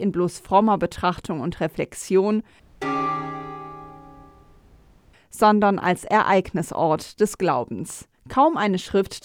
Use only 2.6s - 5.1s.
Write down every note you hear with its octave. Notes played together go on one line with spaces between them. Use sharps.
D#3 C#4 G4 G#4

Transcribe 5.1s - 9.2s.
sondern als Ereignisort des Glaubens. Kaum eine Schrift